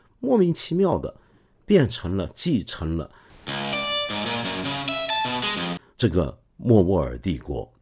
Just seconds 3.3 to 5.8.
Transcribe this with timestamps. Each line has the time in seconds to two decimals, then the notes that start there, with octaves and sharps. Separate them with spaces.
3.48 C#2
3.73 D5
4.10 G#2
4.26 A#2
4.45 F#2
4.65 C#3
4.89 E5
5.10 A5
5.25 B2
5.43 G#3
5.57 F2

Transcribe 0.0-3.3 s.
莫名其妙的变成了继承了